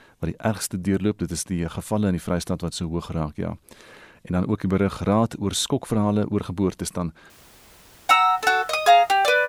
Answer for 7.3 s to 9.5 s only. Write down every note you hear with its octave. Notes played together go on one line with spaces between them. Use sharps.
F#5 A#5 E6
F#4 A4
D#5 D#6
G#4 F5 A#5
G4
B4 D5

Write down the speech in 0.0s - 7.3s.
wat die ergste deurloop. Dit is die gevalle in die Vrystaat wat so hoog raak, ja. En dan ook die berig raad oor skokverhale oor geboortes dan